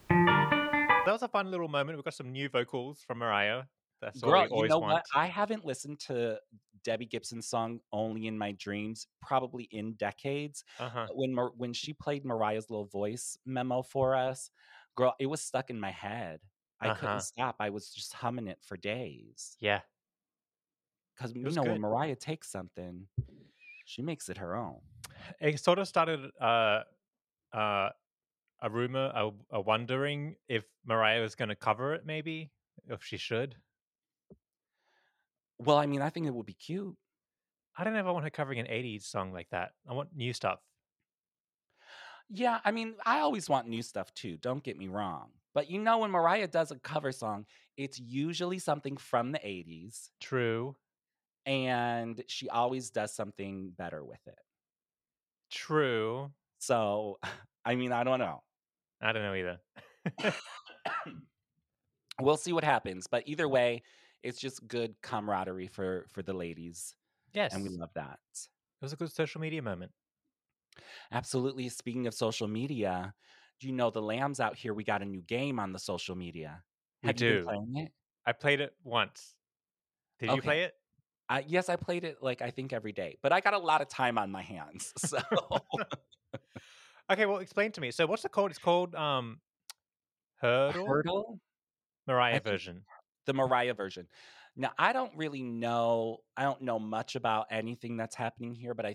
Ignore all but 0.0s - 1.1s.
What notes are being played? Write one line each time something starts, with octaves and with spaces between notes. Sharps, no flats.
F3
D3 G3 D4 A#4 D5
D4 D5
D4
B4 G#5 B5 D6